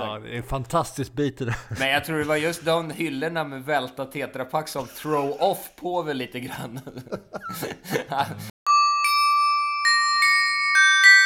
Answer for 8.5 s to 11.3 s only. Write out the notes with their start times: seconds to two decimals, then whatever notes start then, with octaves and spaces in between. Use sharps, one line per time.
8.67 D6
9.04 D7
9.85 A#6
10.22 C#7
10.75 G6
11.04 B6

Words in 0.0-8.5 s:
Ja, det är en fantastisk bit det där. Men jag tror det var just de hyllorna med välta tetrapack som throw off på väl lite grann. han,